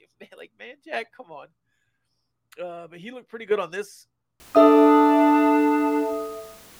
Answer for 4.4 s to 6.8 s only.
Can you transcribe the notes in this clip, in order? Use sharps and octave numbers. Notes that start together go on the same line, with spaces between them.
D4 A4 E5 D#6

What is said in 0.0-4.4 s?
man, like Manjack, come on. Uh, but he looked pretty good on this